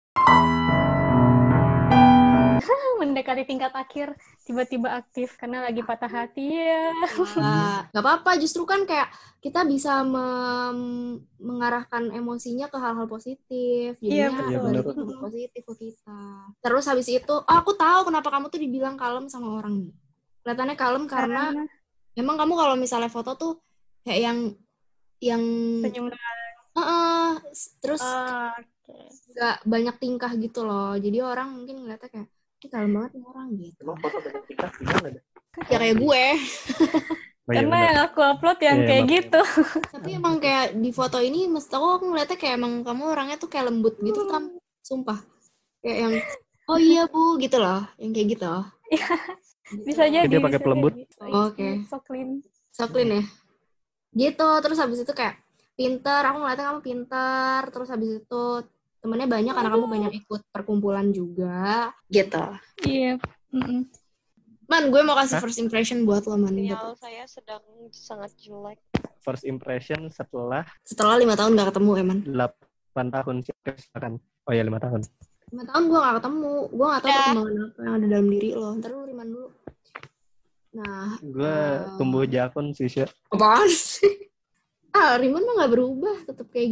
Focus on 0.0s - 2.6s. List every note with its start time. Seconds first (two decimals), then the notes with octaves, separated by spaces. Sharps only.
0.16 C6
0.27 E2 B5
0.68 F#1
1.08 B2
1.50 E2
1.90 B3 G5
2.32 C2